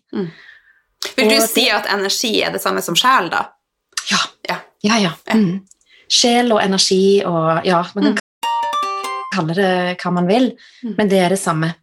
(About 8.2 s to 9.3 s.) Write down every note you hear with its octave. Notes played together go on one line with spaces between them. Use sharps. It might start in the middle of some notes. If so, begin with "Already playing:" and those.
D5 A#5
D5
D6
G4
C5 C6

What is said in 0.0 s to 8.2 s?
Mm. Vil du si at energi er det samme som sjel, da? Ja. Ja, ja. ja. Mm. Sjel og energi og Ja, man kan mm.